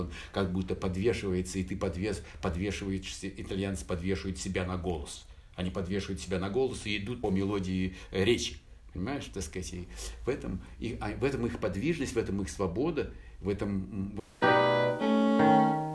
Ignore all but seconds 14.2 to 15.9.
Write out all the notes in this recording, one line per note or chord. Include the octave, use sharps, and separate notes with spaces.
B2 D#4 G4 B4 D5
A3 C#4
D#3